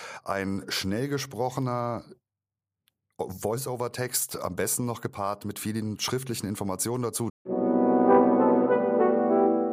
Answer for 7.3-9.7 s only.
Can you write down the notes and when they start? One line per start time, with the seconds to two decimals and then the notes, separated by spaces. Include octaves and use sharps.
7.47 C2 B2 F#3 B3
8.07 G4 B4
8.37 A4 C5
8.68 A2 G3 B3 G4 B4
8.98 F#4 A4
9.28 E4 G4